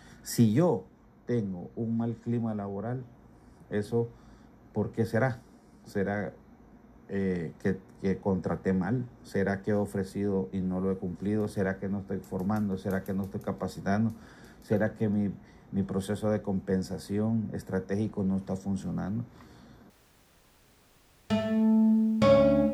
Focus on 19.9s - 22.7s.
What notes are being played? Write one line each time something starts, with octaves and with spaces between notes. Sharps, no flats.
A3
D2 C#4 C#5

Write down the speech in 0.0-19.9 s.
Si yo tengo un mal clima laboral, eso ¿Por qué será? ¿Será eh, que, contraté mal? ¿Será que he ofrecido y no lo he cumplido? ¿Será que no estoy formando? ¿Será que no estoy capacitando? ¿Será que mi, proceso de compensación estratégico no está funcionando?